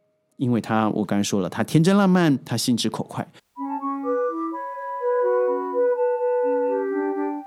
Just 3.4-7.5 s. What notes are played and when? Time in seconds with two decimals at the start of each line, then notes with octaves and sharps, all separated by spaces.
3.57 C#4 B5
3.68 A5
3.80 C#4 C#6
4.04 B4 D6
4.28 E4
4.51 C#5 B5
4.76 C#5
4.99 B4
5.23 F#4
5.47 C#4 B5
5.72 B4
5.89 B5
5.95 B4 A5
6.18 B4
6.43 C#4
6.66 G4
6.90 D4 G5
7.14 D4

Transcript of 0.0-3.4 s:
因为他我刚才说了，他天真浪漫，他心直口快，